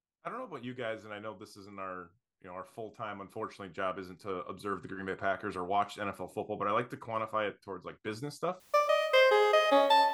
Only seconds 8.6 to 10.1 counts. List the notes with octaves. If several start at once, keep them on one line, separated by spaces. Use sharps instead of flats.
D5
D#5
C5
G#4
D#5
C#4
A5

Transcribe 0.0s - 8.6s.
I don't know about you guys, and I know this isn't our you know our full time unfortunately job isn't to observe the Green Bay Packers or watch NFL football, but I like to quantify it towards like business stuff.